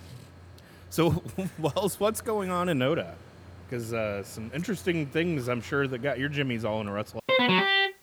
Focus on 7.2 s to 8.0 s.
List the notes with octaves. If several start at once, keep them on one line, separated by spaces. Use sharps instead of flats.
C5
B3
F#3
G4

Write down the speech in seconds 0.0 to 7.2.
So, Wells, what's going on in Noda? Because uh, some interesting things, I'm sure, that got your jimmies all in a rustle.